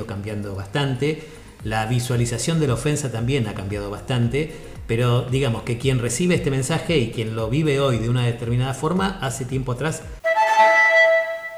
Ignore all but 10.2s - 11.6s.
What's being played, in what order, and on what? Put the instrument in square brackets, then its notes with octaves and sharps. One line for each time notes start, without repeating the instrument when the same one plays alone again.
[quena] E5
A5
A5
E5